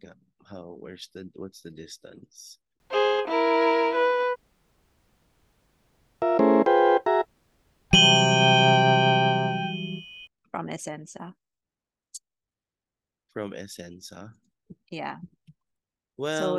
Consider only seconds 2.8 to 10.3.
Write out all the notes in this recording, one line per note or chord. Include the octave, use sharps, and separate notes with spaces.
G#4 C5
E4 A#4
B4
F4 A#4 E5
A3 C#4 E4 G#4 A#4 C5
F4 G#4 B4 C5 G5
F#4 G#4 E5 A#5
C3 E3 F#3 G3 G5 D#7 F#7 G7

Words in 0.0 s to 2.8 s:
up how where's the what's the distance